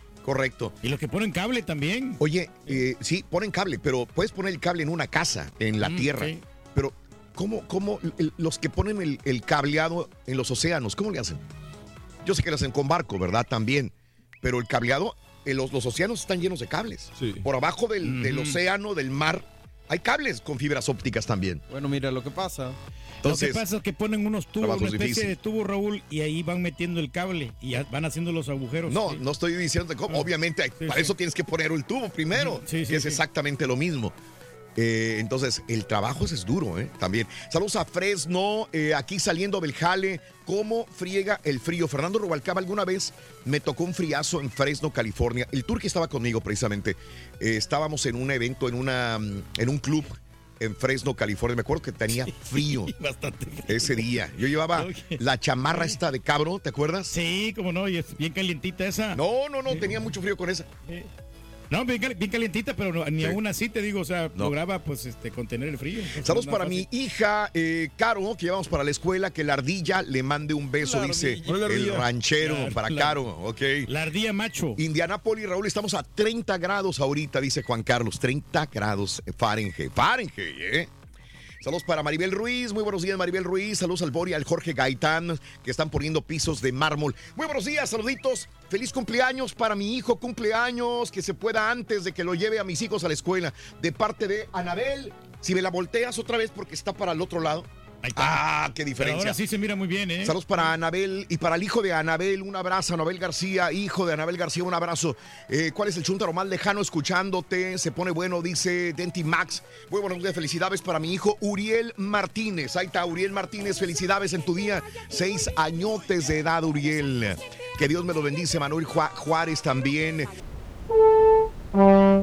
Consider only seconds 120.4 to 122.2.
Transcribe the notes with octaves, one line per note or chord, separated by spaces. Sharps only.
A4
G3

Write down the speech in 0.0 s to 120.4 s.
Correcto. Y los que ponen cable también. Oye, eh, sí, ponen cable, pero puedes poner el cable en una casa, en la Mm, tierra. sí. Pero, ¿cómo, cómo el- los que ponen el, el cableado en los océanos, cómo le hacen? Yo sé que lo hacen con barco, ¿verdad? También. Pero el cableado, en los, los océanos están llenos de cables. Por abajo del, océano, del mar, hay cables con fibras ópticas también. Bueno, mira, lo que pasa. Entonces, lo que pasa es que ponen unos tubos, una es especie difícil. de tubo, Raúl, y ahí van metiendo el cable y van haciendo los agujeros. No, Sí. no estoy diciendo cómo. Obviamente, hay- para sí. eso tienes que poner el tubo primero, Sí, sí, que es sí. exactamente lo mismo. Eh, entonces, el trabajo es duro, ¿eh? También. Saludos a Fresno, eh, aquí saliendo del jale. ¿Cómo friega el frío? Fernando Rubalcaba, alguna vez me tocó un friazo en Fresno, California. El tour que estaba conmigo, precisamente, eh, estábamos en un evento, en, una, mm, en un club en Fresno, California. Me acuerdo que tenía frío Bastante. ese día. Yo llevaba la chamarra esta de cabro, ¿te acuerdas? Sí, como no, y es bien calientita esa. No, no, no, tenía mucho frío con esa. No, bien, cal- bien calientita, pero no- ni Sí. aún así te digo, o sea, No. lograba pues este contener el frío. Entonces, Saludos para fácil. mi hija, eh, Caro, que llevamos para la escuela, que la ardilla le mande un beso, La dice ardilla. El ranchero, La- para la- Caro, ok. La ardilla macho. Indianápolis, Raúl, estamos a 30 grados ahorita, dice Juan Carlos, 30 grados Fahrenheit, Fahrenheit, ¿eh? Saludos para Maribel Ruiz, muy buenos días Maribel Ruiz, saludos al Bori, al Jorge Gaitán, que están poniendo pisos de mármol. Muy buenos días, saluditos, feliz cumpleaños para mi hijo, cumpleaños, que se pueda antes de que lo lleve a mis hijos a la escuela, de parte de Anabel. Si me la volteas otra vez porque está para el otro lado. Ah, qué Pero diferencia. ahora sí se mira muy bien, ¿eh? Saludos para Anabel y para el hijo de Anabel, un abrazo. Anabel García, hijo de Anabel García, un abrazo. Eh, ¿Cuál es el chuntaro más lejano escuchándote? Se pone bueno, dice Denti Max. Muy buenos días, felicidades para mi hijo Uriel Martínez. Ahí está, Uriel Martínez, felicidades en tu día. Seis añotes de edad, Uriel. Que Dios me lo bendice, Manuel Ju- Juárez también.